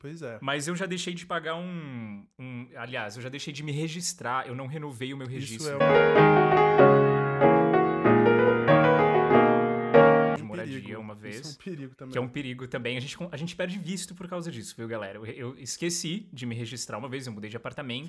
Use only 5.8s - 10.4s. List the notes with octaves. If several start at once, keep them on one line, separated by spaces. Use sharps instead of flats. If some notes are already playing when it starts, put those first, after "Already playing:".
Already playing: D#3 A#3 C#4 B4 C#5
G#4
A#4
D#3 G#3 D#4 G#4
F#4
F#4
G#4
C#3 G#3 C#4 F#4
E3 A#3 C#4 G#4
F#4
A#2 G#3 D#4 G#4
A#4
B4
A#4
D#3 A#3 D#4 C#5
B4
G#4
F#4
B2 A#3 D#4 G#4
D#3 A#3 C#4 A#4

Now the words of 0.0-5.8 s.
Pois é. Mas eu já deixei de pagar um... um... Aliás, eu já deixei de me registrar, eu não renovei o meu registro é um